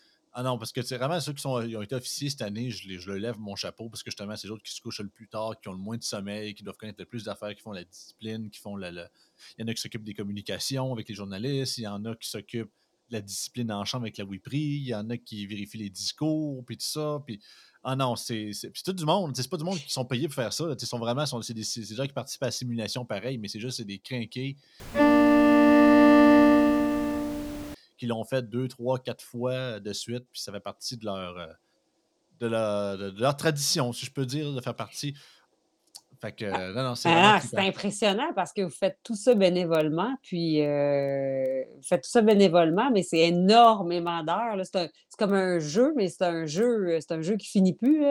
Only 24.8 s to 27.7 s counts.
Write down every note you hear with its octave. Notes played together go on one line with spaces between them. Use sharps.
A#3 D4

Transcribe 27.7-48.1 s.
qui l'ont fait deux, trois, quatre fois de suite, puis ça fait partie de leur, euh, de leur, de leur tradition, si je peux dire, de faire partie. Fait que, ah, non, non, c'est ah, impressionnant parce que vous faites tout ça bénévolement, puis euh, vous faites tout ça bénévolement, mais c'est énormément d'heures. C'est comme un jeu, mais c'est un jeu, c'est un jeu qui finit plus.